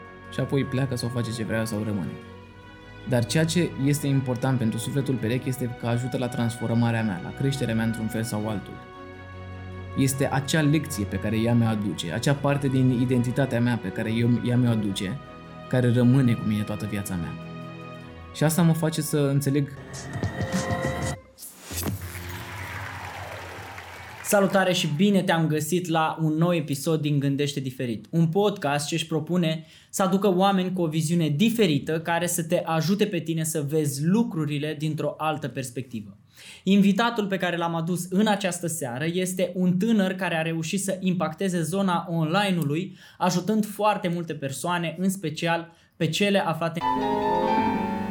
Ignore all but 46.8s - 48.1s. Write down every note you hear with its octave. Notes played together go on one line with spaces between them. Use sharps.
C3 A5 B5
G#3
G#5 A#5
G#3
F3 A5
A#5
A3
G5 A5
G2
F#3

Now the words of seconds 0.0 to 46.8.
și apoi pleacă sau face ce vrea sau rămâne. Dar ceea ce este important pentru sufletul pereche este că ajută la transformarea mea, la creșterea mea într-un fel sau altul. Este acea lecție pe care ea mi-o aduce, acea parte din identitatea mea pe care eu, ea mi-o aduce, care rămâne cu mine toată viața mea. Și asta mă face să înțeleg Salutare și bine te-am găsit la un nou episod din Gândește Diferit, un podcast ce își propune să aducă oameni cu o viziune diferită care să te ajute pe tine să vezi lucrurile dintr-o altă perspectivă. Invitatul pe care l-am adus în această seară este un tânăr care a reușit să impacteze zona online-ului, ajutând foarte multe persoane, în special pe cele aflate